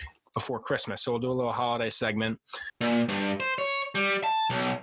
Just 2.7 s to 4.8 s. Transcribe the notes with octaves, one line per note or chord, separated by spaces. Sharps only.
A#2
G2
C5
C#5
G3
A5
B1